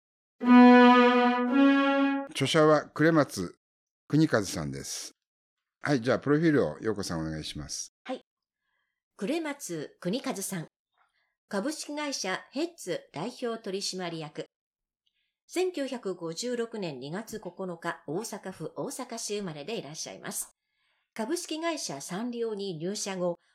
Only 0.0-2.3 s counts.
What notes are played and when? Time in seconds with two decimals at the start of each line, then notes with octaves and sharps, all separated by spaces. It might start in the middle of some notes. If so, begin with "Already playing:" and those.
0.46 B3
1.50 C#4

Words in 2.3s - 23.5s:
著者は呉松国和さんです。はい。じゃあ、プロフィールを陽子さんお願いします。呉松国和さん。株式会社ヘッズ代表取締役。1956年2月9日、大阪府大阪市生まれでいらっしゃいます。株式会社サンリオに入社後、